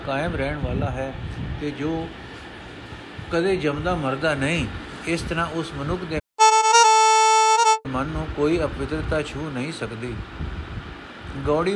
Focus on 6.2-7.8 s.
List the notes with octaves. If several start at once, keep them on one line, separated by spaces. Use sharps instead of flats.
A4
A4
A4
A#4
A4
A#4
A4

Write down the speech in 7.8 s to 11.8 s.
ਮਨ ਨੂੰ ਕੋਈ ਅਪਵਿੱਤਰਤਾ ਛੂ ਨਹੀਂ ਸਕਦੀ। ਗੌੜੀ